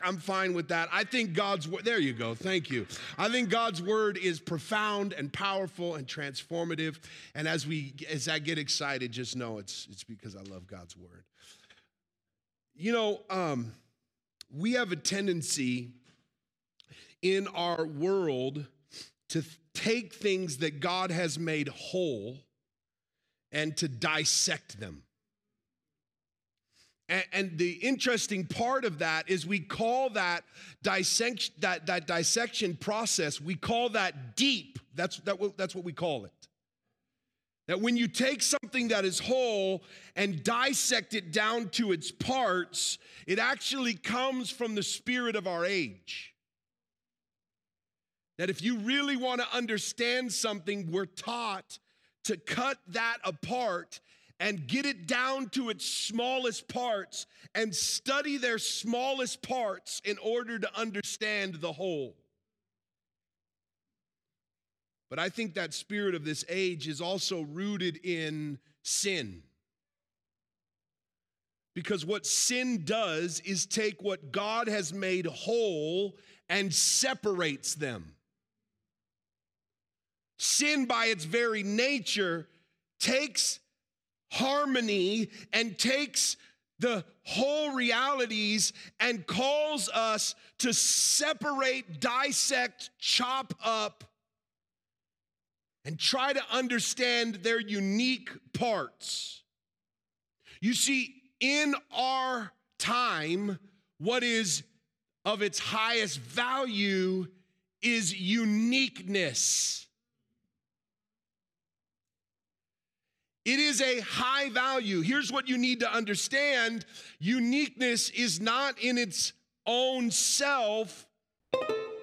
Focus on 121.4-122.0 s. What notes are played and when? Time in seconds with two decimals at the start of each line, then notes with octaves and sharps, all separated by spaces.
121.54 C5
121.61 D#5
121.69 A4